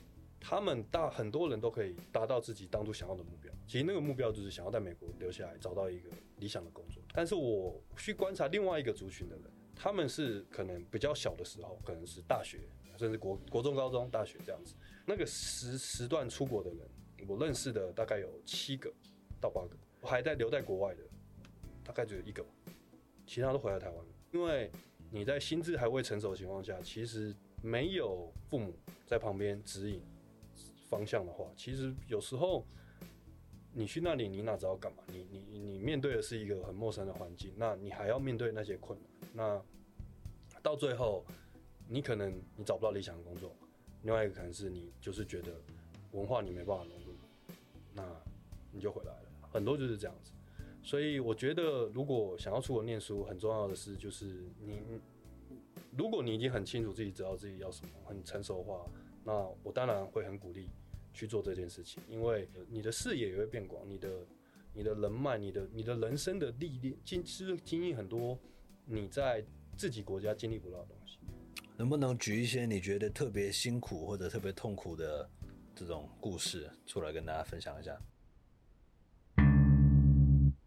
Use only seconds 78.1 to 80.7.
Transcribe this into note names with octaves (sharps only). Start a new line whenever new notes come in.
C#2 D3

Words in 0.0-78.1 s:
他们大很多人都可以达到自己当初想要的目标。其实那个目标就是想要在美国留下来，找到一个理想的工作。但是我去观察另外一个族群的人。他们是可能比较小的时候，可能是大学，甚至国国中、高中、大学这样子。那个时时段出国的人，我认识的大概有七个到八个，我还在留在国外的，大概只有一个，其他都回来台湾了。因为你在心智还未成熟的情况下，其实没有父母在旁边指引方向的话，其实有时候你去那里，你哪知道干嘛？你你你面对的是一个很陌生的环境，那你还要面对那些困难。那到最后，你可能你找不到理想的工作，另外一个可能是你就是觉得文化你没办法融入，那你就回来了，很多就是这样子。所以我觉得，如果想要出国念书，很重要的是就是你，如果你已经很清楚自己知道自己要什么，很成熟的话，那我当然会很鼓励去做这件事情，因为你的视野也会变广，你的你的人脉，你的你的人生的历练经是经历很多你在自己国家经历不到的东西。能不能举一些你觉得特别辛苦或者特别痛苦的这种故事出来跟大家分享一下？